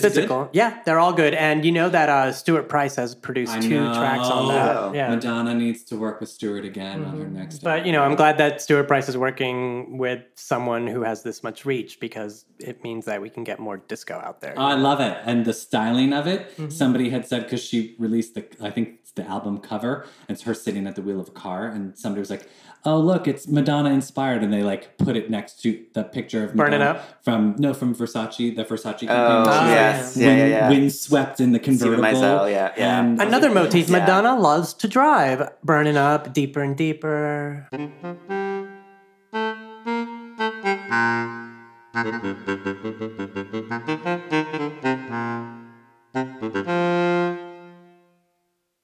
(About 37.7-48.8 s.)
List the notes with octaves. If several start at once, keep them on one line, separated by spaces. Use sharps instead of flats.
C3
D3
F3
G3
A3
A#3
A3
G3
A#2
A#2
A2
A#2
G2
G2
G2
A2
A2
G2
G2
A2
A#2
D#3
F3
D#3
D#3
D3
C3
A#2
C3
A2
G2
F3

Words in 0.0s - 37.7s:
Physical. Yeah, they're all good. And you know that uh, Stuart Price has produced I two know. tracks on that. Oh. Yeah. Madonna needs to work with Stuart again on her next. But you know, I'm glad that Stuart Price is working with someone who has this much reach because it means that we can get more disco out there. Oh, I love it, and the styling of it. Mm-hmm. Somebody had said because she released the, I think it's the album cover. And it's her sitting at the wheel of a car, and somebody was like, "Oh, look, it's Madonna inspired," and they like put it next to the picture of Burn It Madonna Up? from no from Versace, the Versace. Oh campaign. yes, yeah. yeah, yeah, yeah. Windswept in the convertible. Meisel, yeah, yeah. And Another motif, Yeah. Madonna loves to drive, burning up deeper and deeper.